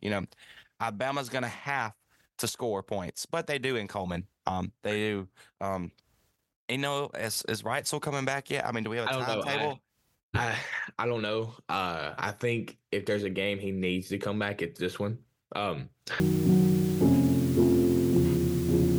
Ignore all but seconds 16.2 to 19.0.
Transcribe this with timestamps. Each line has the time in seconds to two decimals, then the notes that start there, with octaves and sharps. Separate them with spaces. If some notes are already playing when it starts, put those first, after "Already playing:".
Already playing: F#2 D#3 F#3
16.45 F#2 D#3 F#3
17.01 F2 C3 F3 A3 C#4
17.56 F2 C3 F3 A3 C#4
18.12 E2 C#3 F3
18.68 E2 C#3 F3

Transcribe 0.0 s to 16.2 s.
You know, Alabama's going to have to score points, but they do in Coleman. Um, they do. Um, you know, is is still coming back yet? I mean, do we have a timetable? I, I don't know. Uh, I think if there's a game he needs to come back, it's this one. Um,